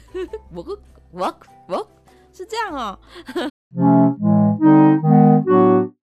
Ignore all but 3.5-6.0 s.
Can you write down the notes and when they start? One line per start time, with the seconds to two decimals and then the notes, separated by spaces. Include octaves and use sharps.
3.73 C3 F3 A3 C#4
4.16 A2 E3 G#3
4.59 D3 G3 C4 D#4
5.02 D#3 G#3 B3
5.46 A2 F#3 B3 D4 F#4